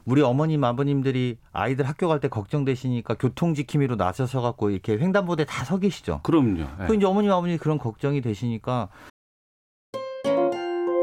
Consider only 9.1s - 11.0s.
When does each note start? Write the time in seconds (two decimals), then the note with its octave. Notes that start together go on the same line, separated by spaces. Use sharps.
9.94 C5
10.24 E3 A#3 C#4
10.37 F4
10.52 F5 G5 A5
10.87 C5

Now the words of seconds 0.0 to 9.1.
우리 어머님 아버님들이 아이들 학교 갈 때 걱정되시니까 교통 지킴이로 나서서 갖고 이렇게 횡단보도에 다 서 계시죠. 그럼요. 네. 그 이제 어머님 아버님이 그런 걱정이 되시니까